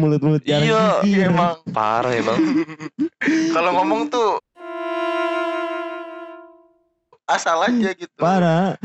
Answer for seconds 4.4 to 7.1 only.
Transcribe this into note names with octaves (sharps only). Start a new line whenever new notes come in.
E4 F4